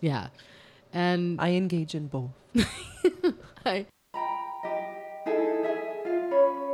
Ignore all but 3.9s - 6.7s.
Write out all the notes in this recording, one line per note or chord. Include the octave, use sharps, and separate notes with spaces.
G5 A#5 B5
G4 D#5
D#4 E4 G#4 A4
G#4 E5 G#5
F4 F5
C#4 C#5 B5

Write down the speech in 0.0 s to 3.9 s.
Yeah. And I engage in both. I